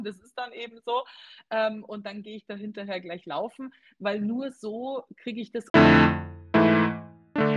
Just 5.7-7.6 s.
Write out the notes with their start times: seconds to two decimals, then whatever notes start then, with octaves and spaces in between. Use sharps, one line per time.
5.74 F2 D3 A3 E4
6.54 G#2 E3 A3 E4
7.36 D3 A3 D4